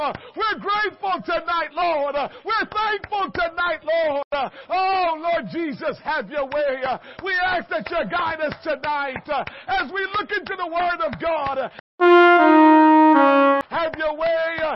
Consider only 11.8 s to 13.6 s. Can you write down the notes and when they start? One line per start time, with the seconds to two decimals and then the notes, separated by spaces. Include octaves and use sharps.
12.01 F4
12.39 D#4
13.14 C#4